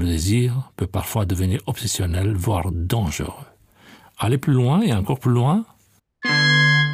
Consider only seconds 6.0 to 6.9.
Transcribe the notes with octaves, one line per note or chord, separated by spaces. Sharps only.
D3 B3 C6 G#6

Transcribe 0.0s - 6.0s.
le désir peut parfois devenir obsessionnel, voire dangereux. Aller plus loin et encore plus loin,